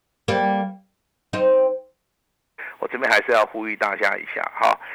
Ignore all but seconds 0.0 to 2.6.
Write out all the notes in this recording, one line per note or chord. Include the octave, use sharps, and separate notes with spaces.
G3 A#3
C4 D#4